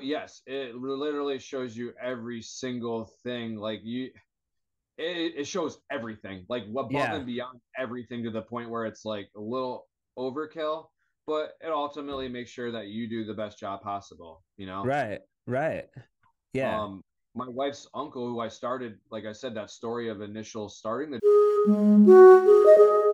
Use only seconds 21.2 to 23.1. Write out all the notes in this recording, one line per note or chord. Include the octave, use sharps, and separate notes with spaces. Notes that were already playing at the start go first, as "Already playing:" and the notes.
G#4
G#3
F#4
G#4
D#5
G#4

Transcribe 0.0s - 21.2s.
Yes, it literally shows you every single thing. Like you, it, it shows everything, like above yeah. and beyond everything to the point where it's like a little overkill, but it ultimately makes sure that you do the best job possible. You know. Right. Right. Yeah. Um, my wife's uncle, who I started, like I said, that story of initial starting the